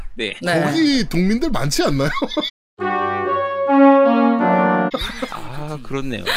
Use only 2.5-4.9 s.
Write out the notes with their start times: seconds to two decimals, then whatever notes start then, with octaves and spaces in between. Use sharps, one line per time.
2.80 G2 F#4 G4
3.27 C#5
3.67 C#4
4.05 A#3 C#4
4.40 E3 F#3 A3 A#3 C4 D4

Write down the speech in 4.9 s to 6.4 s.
아, 그렇네요.